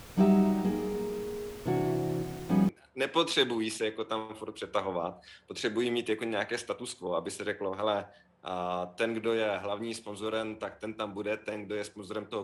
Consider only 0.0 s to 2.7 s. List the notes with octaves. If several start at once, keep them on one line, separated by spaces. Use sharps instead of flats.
F#3 G3 D#4 E4 G4 E5
A#3 G#4
C3 E3 D4 E4 F#4
F3 G3 B3 C#4 D#4 G#4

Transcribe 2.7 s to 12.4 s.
nepotřebují se jako tam furt přetahovat, potřebují mít jako nějaké status quo, aby se řeklo, hele, a ten, kdo je hlavní sponzorem, tak ten tam bude, ten, kdo je sponzorem toho